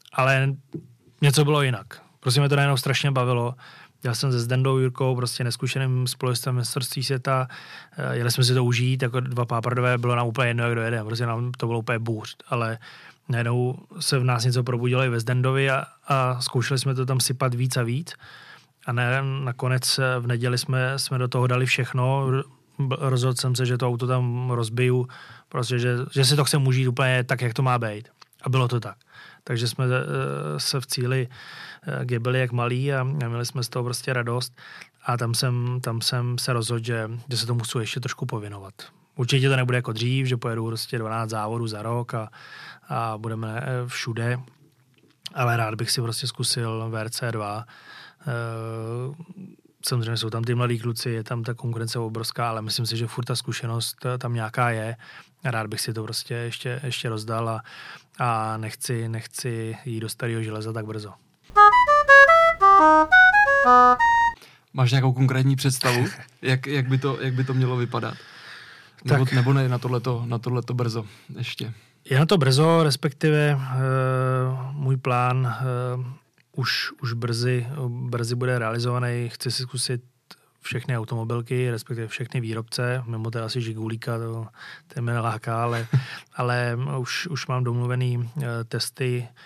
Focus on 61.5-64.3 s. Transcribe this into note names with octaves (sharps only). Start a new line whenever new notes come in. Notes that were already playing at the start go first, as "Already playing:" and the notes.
G#4
B5
D5
C#5
E5
G4
D#4
F#5
G#5
C#5
B3
A#5